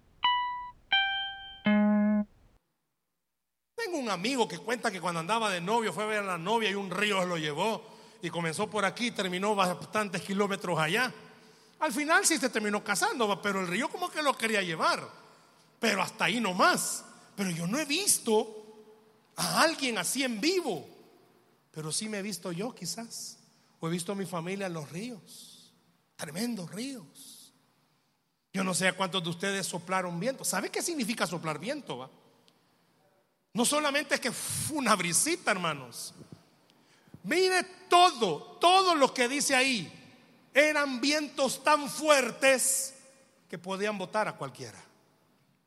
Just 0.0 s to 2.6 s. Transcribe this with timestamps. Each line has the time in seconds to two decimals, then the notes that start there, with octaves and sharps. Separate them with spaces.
0.24 B5
0.92 G5
1.66 G#3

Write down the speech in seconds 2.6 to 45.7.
Tengo un amigo que cuenta que cuando andaba de novio fue a ver a la novia y un río se lo llevó y comenzó por aquí y terminó bastantes kilómetros allá. Al final sí se terminó casando, pero el río como que lo quería llevar. Pero hasta ahí no más. Pero yo no he visto a alguien así en vivo. Pero sí me he visto yo quizás. O he visto a mi familia en los ríos. Tremendos ríos. Yo no sé a cuántos de ustedes soplaron viento. ¿Sabe qué significa soplar viento? Va? No solamente es que fue una brisita, hermanos. Mire todo, todo lo que dice ahí. Eran vientos tan fuertes que podían botar a cualquiera.